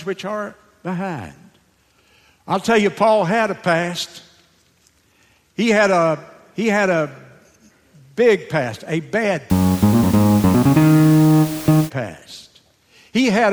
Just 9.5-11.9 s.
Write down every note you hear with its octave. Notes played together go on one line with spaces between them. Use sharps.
F#2
G#2
A#2
F#2
G#2
F#2
B2
C#3
D#3
D#3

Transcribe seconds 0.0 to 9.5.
which are behind. I'll tell you, Paul had a past. He had a, he had a big past, a bad